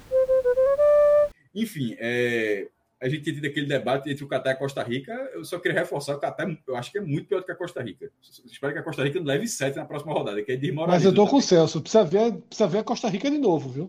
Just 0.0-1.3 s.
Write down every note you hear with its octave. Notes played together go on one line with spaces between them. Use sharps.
C5
C5
B4
C5
C#5
D5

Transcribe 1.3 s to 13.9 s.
Enfim, é, a gente tinha tido aquele debate entre o Catar e a Costa Rica. Eu só queria reforçar o Catar, eu acho que é muito pior do que a Costa Rica. Espero que a Costa Rica não leve 7 na próxima rodada, que é Mas eu tô com o Celso, precisa ver, precisa ver a Costa Rica de novo, viu?